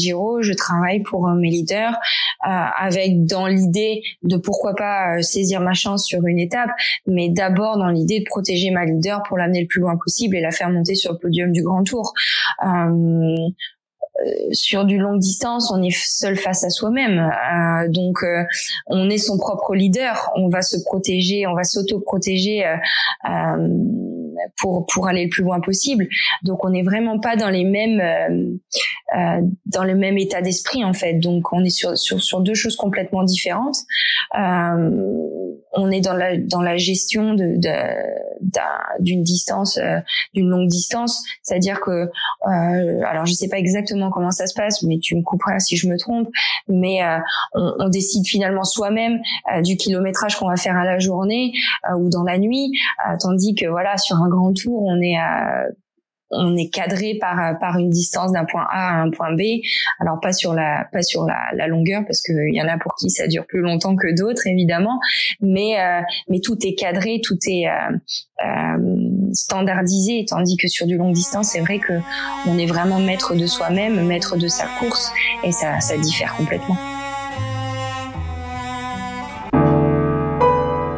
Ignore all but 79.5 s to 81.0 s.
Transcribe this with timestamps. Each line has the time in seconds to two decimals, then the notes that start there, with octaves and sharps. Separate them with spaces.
79.53 E2 D3 A3
80.40 B4 B5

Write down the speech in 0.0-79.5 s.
Giro, je travaille pour mes leaders euh, avec dans l'idée de pourquoi pas euh, saisir ma chance sur une étape, mais d'abord dans l'idée de protéger ma leader pour l'amener le plus loin possible et la faire monter sur le podium du Grand Tour. sur du longue distance, on est seul face à soi-même. donc, on est son propre leader. On va se protéger, on va s'auto-protéger pour pour aller le plus loin possible. Donc on n'est vraiment pas dans les mêmes euh, euh, dans le même état d'esprit en fait. Donc on est sur sur, sur deux choses complètement différentes. Euh, on est dans la dans la gestion de, d'une distance euh, d'une longue distance, c'est-à-dire que euh, alors je sais pas exactement comment ça se passe, mais tu me couperas si je me trompe, mais euh, on, on, décide finalement soi-même du kilométrage qu'on va faire à la journée ou dans la nuit, tandis que voilà sur un grand tour on est à on est cadré par par une distance d'un point A à un point B. Alors pas sur la pas sur la, la longueur parce qu'il y en a pour qui ça dure plus longtemps que d'autres évidemment, mais euh, mais tout est cadré, tout est euh, euh, standardisé. Tandis que sur du longue distance, c'est vrai que on est vraiment maître de soi-même, maître de sa course, et ça ça diffère complètement.